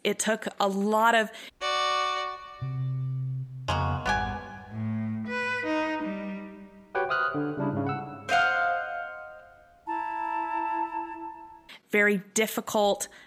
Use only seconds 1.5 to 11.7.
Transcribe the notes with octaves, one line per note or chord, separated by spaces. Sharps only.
F#4 D5
C3
F2 C#3 G#3 A#3 B3 F#4
G#1 G3 G#3 B3 G4 G#5
A2
B4
D#4
G3
F#4 G4 B4 C#5 F#5 G5
C5 E5 D#6 F6 F#6
D3
C#3 G3 D4 E4
G#2 C#3
F#5 E6
C5 D#5 F5 F#5
E4 A5 A#5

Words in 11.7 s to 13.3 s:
very difficult